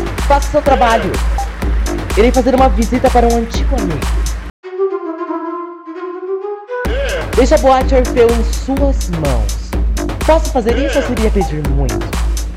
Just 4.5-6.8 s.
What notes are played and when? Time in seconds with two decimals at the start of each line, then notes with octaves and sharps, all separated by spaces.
4.64 F#4
4.77 G4
4.91 F4
5.05 E4
5.18 F4
5.27 D#4
5.31 E4
5.45 F4
5.86 E4
5.95 F#4
6.00 F4
6.13 F#4
6.27 G4
6.41 G#4
6.68 B4